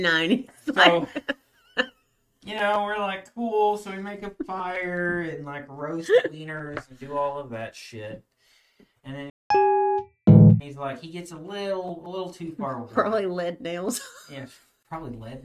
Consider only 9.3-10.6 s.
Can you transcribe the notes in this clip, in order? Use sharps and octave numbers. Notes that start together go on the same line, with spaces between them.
G4 G#5
A2 D3 E3 G#3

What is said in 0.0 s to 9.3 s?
nineties. So, you know, we're like, cool. So we make a fire and like roast wieners and do all of that shit. And then